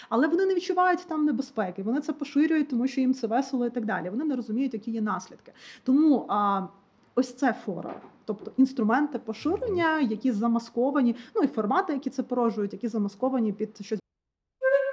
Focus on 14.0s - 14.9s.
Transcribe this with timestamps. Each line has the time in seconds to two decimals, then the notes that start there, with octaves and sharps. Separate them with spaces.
14.62 C5
14.70 C#5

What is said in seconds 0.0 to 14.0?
Але вони не відчувають там небезпеки. Вони це поширюють, тому що їм це весело і так далі. Вони не розуміють, які є наслідки. Тому а, ось це фора. Тобто інструменти поширення, які замасковані, ну і формати, які це породжують, які замасковані під щось